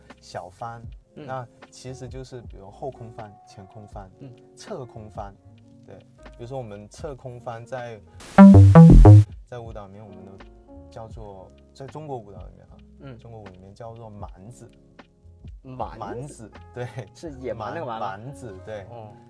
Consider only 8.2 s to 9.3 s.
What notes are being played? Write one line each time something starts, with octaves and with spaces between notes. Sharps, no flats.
G3
G2
E3
E1
G#2